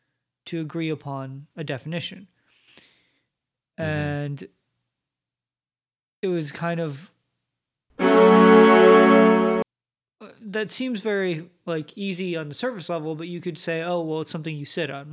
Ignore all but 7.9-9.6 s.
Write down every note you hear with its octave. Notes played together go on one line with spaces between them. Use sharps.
F#3 A3 C#4 F#4